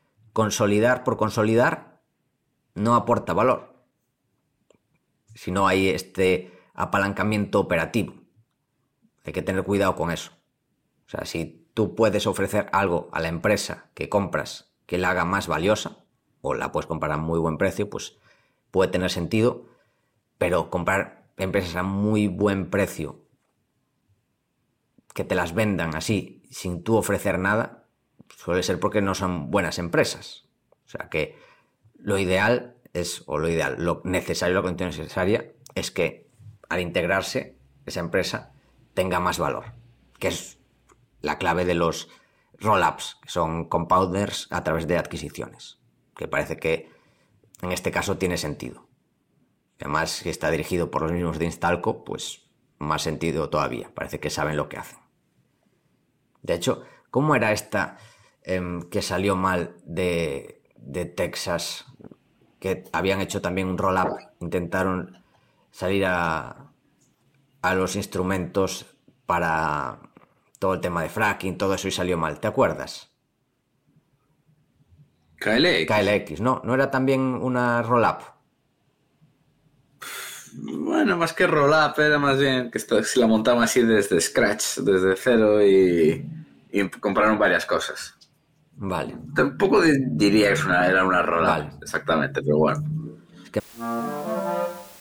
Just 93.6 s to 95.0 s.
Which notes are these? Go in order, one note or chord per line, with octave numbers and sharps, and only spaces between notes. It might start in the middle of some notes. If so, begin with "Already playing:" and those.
A#2 A#3
D3
G3
F3
A3
G3
F3